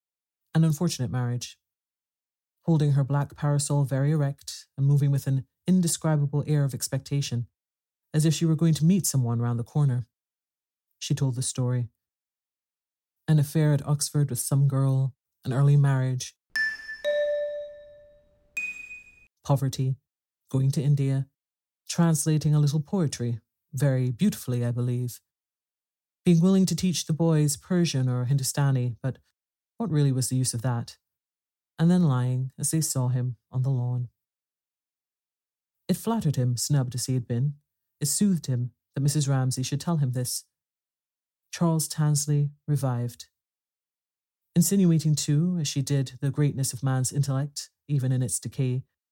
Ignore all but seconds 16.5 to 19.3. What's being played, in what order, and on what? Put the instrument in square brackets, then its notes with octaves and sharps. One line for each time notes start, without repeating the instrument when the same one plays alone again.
[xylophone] A6
D5
D#7